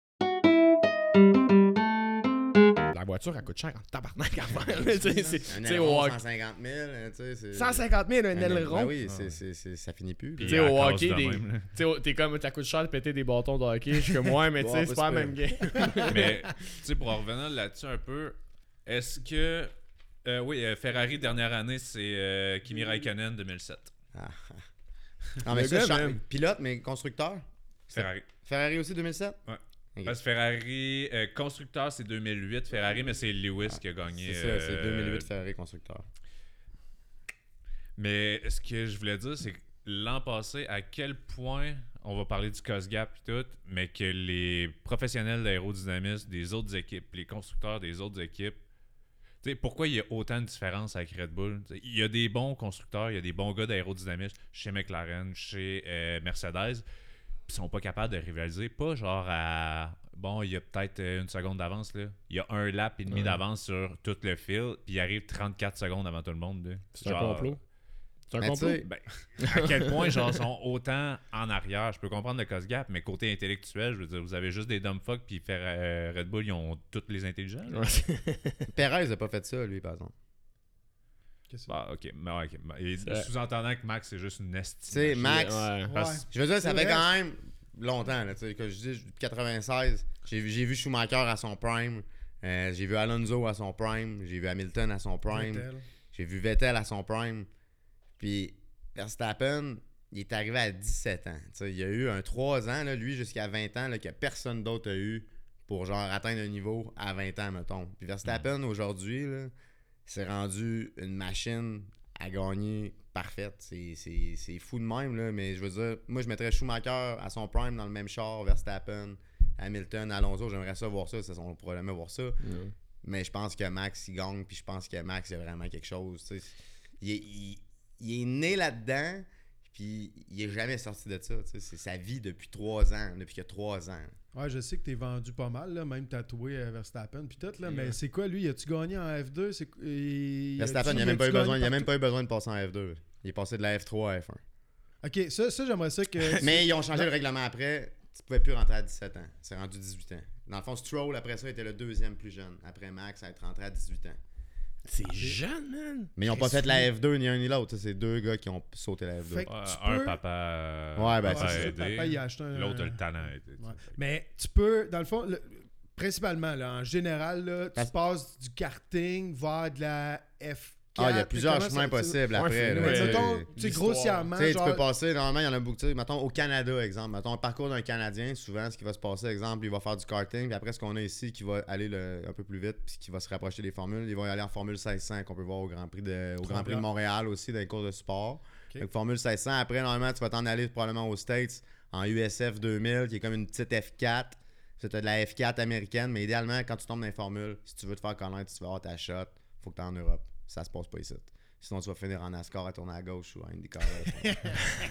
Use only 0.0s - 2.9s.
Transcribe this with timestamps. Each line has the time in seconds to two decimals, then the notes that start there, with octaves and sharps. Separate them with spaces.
0.21 F#4
0.44 E4
0.83 D#5
1.14 G3
1.34 C4
1.49 G3
1.76 A3
2.24 C4
2.55 G#3
2.76 D#2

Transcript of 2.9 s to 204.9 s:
la voiture, elle coûte cher en tabarnak à faire. tu sais, c'est- Un aileron, au hockey- 150 000, tu sais. c'est- 150 000, un un aileron. Ben oui, c'est- c'est- ça finit plus. Tu sais, au hockey, de t'es comme, ça coûte cher de péter des bâtons de hockey. Je suis comme, ouais, mais tu sais, Ouais, c'est pas la même game. mais, tu sais, pour en revenir là-dessus un peu, est-ce que. euh, oui, euh, Ferrari, dernière année, c'est euh, Kimi Raikkonen 2007. Non, mais ça, pilote, mais constructeur. Ferrari. Ferrari aussi 2007 Ouais. Parce que Ferrari, euh, constructeur, c'est 2008. Ferrari, mais c'est Lewis qui a gagné. C'est ça, c'est euh, 2008 Ferrari constructeur. Mais ce que je voulais dire, c'est que l'an passé, à quel point on va parler du cost gap et tout, mais que les professionnels d'aérodynamisme des autres équipes, les constructeurs des autres équipes, Tu sais, pourquoi il y a autant de différence avec Red Bull? Il y a des bons constructeurs, il y a des bons gars d'aérodynamisme chez McLaren, chez euh, Mercedes, sont pas capables de rivaliser. Pas genre à. Bon, il y a peut-être euh, une seconde d'avance, là. Il y a un lap et demi Ouais. d'avance sur tout le fil, puis il arrive 34 secondes avant tout le monde. là. C'est un complot. C'est un Mais complot. Ben, à quel point, genre, sont autant en arrière. Je peux comprendre le cost gap, mais côté intellectuel, je veux dire, vous avez juste des dumb fuck, puis faire euh, Red Bull, ils ont tous les intelligents. là. Ouais. Perez a pas fait ça, lui, par exemple. Bah, ok. Mais ok. Et Sous-entendant que Max, c'est juste une Tu estimation. sais, Max, Ouais. Parce- je veux dire, ça fait quand même longtemps, là, tu sais, que je dis, depuis 96, j'ai vu, j'ai vu Schumacher à son prime, euh, j'ai vu Alonso à son prime, j'ai vu Hamilton à son prime, Vettel. j'ai vu Vettel à son prime, puis Verstappen, il est arrivé à 17 ans. Tu sais, il y a eu un 3 ans, là, lui, jusqu'à 20 ans, là, que personne d'autre a eu pour genre atteindre un niveau à 20 ans, mettons. Puis Verstappen, aujourd'hui, là, s'est rendu une machine à gagner parfaite. C'est- C'est c'est fou de même, là, mais je veux dire, moi, je mettrais Schumacher à son prime dans le même char, Verstappen, Hamilton, Alonso, j'aimerais ça voir ça, ça on pourrait jamais voir ça. Mais je pense que Max, il gagne, puis je pense que Max, il a vraiment quelque chose. Il est, il- il est né là-dedans, puis il est jamais sorti de ça. C'est sa vie depuis trois ans, depuis qu'il a trois ans. Ouais, je sais que t'es vendu pas mal, là, même tatoué à Verstappen puis tout, là, mais c'est quoi lui? As-tu gagné en F2? C'est... et- Verstappen, as-tu- il a même pas eu besoin, il a même pas eu besoin de passer en F2. Il est passé de la F3 à F1. partout? Ok, ça, ça j'aimerais ça que. Mais ils ont changé le règlement après. Tu pouvais plus rentrer à 17 ans. C'est rendu 18 ans. Dans le fond, Stroll, après ça, était le deuxième plus jeune. Après Max, à être rentré à 18 ans. C'est jeune, man. Mais ils ont pas fait la F2 ni un ni l'autre. C'est deux gars qui ont sauté la F2. Fait que Ouais, tu un peux- papa. euh, Ouais, ben, c'est ça, papa, il a acheté un- L'autre a le talent. tu sais. Ouais. Mais tu peux, dans le fond, le- principalement, là, en général, là, tu Parce- passes du karting vers de la F4. Ah, il y a plusieurs chemins possibles après. tu grossièrement, Tu sais, tu genre- peux passer, normalement, il y en a beaucoup. Tu sais, mettons, au Canada, exemple. Mettons, le parcours d'un Canadien, souvent, ce qui va se passer, exemple, il va faire du karting, puis après, ce qu'on a ici, qui va aller le- un peu plus vite, puis qui va se rapprocher des formules, il va y aller en Formule 1600, qu'on peut voir au Grand Prix de, au Grand Prix de Montréal aussi, dans les cours de sport. Donc, Formule 1600, après, normalement, tu vas t'en aller probablement aux States, en USF 2000, qui est comme une petite F4. C'était de la F4 américaine, mais idéalement, quand tu tombes dans les formules, si tu veux te faire connaître, si tu veux avoir ta shot, faut que tu en Europe. Ça se passe pas ici. Sinon, tu vas finir en NASCAR à tourner à gauche ou à IndyCar.